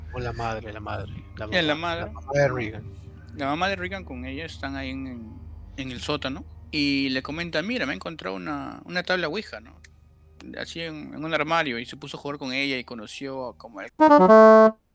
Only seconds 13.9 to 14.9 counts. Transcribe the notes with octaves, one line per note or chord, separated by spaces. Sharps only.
D#4
D4
F#3
A3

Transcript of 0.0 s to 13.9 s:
O la madre, la madre. La, mamá, la, madre, la mamá de Regan. La mamá de Regan con ella están ahí en, en, el sótano y le comenta, mira, me he encontrado una, una tabla Ouija, ¿no? Así en, un armario y se puso a jugar con ella y conoció como el